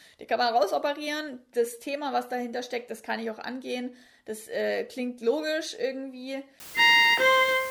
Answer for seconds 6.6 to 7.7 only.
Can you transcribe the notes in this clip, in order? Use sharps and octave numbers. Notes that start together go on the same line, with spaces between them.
A#5 C7
C5 C6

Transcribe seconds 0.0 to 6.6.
den kann man rausoperieren. Das Thema, was dahinter steckt, das kann ich auch angehen. Das äh, klingt logisch irgendwie.